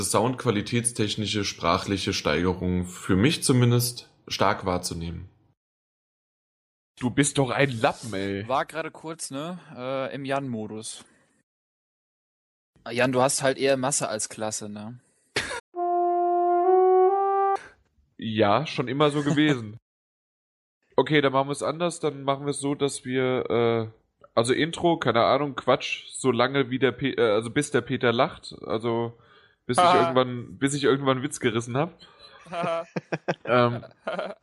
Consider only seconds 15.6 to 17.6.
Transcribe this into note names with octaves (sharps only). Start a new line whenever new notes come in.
F4
F#4
G4